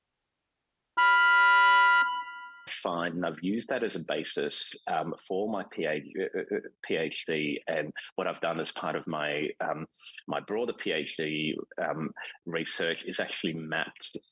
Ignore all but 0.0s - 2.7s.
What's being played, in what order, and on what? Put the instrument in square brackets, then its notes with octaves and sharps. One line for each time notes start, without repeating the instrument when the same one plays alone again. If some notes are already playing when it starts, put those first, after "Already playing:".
[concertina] B5 F6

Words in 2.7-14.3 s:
find, and I've used that as a basis um, for my PhD, uh, uh, PhD, and what I've done as part of my um, my broader PhD um, research is actually mapped